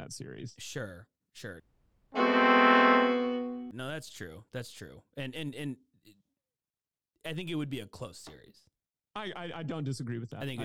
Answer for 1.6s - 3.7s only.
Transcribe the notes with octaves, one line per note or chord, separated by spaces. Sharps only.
G#3 A3 B3 C4 F#4